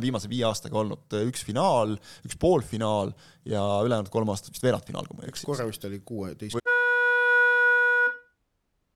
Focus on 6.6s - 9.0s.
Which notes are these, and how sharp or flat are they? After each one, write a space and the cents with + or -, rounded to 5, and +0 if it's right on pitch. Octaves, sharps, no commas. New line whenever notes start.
B4 -25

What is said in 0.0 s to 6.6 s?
viimase viie aastaga olnud, üks finaal, üks poolfinaal ja ülejäänud kolm aastat vist veerandfinaal, kui ma ei eksi. korra vist oli kuueteist.